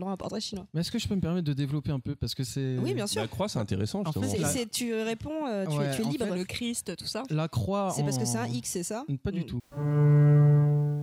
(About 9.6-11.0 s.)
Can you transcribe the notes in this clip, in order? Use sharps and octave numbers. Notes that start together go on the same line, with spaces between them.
D3